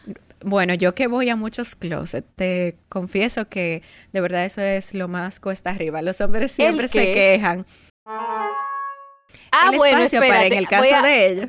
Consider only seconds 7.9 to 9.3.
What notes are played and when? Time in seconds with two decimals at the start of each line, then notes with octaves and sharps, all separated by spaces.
8.08 A3
8.18 A#3
8.28 A3
8.39 G#4
8.49 C#5